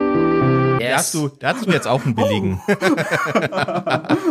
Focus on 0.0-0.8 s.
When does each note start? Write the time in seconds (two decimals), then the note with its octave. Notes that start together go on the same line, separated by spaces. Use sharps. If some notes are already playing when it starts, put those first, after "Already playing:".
Already playing: B3 D4 G4
0.14 E3
0.41 C3